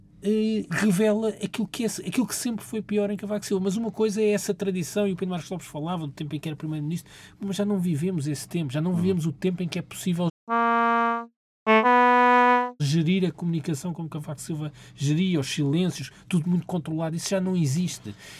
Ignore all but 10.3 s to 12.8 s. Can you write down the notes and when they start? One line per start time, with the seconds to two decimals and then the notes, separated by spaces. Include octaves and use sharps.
10.50 A#3
11.67 A3
11.84 B3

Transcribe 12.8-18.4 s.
gerir a comunicação como Cavaco Silva geria, os silêncios, tudo muito controlado. Isso já não existe.